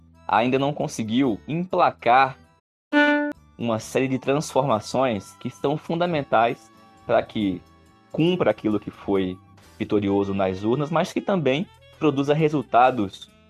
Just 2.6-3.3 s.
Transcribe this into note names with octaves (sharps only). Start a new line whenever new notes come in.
D4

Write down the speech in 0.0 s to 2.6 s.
ainda não conseguiu emplacar